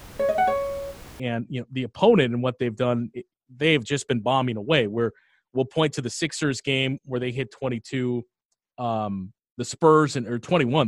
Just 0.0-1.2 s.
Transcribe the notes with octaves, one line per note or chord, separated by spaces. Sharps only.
C#5
D#5
F#5
C#5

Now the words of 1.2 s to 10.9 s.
And, you know, the opponent and what they've done, they've just been bombing away. Where we'll point to the Sixers game where they hit 22. Um, the Spurs and or 21.